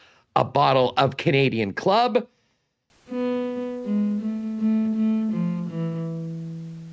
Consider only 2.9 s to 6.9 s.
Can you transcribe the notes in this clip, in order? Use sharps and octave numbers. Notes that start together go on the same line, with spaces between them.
B3
G#3
A3
A3
A3
F3
E3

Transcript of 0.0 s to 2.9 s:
a bottle of Canadian Club.